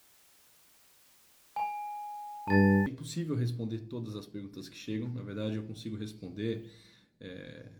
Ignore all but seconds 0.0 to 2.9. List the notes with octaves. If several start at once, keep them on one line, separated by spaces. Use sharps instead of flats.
G#5
G2 A5 A6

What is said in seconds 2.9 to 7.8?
impossível responder todas as perguntas que chegam. Na verdade, eu consigo responder é,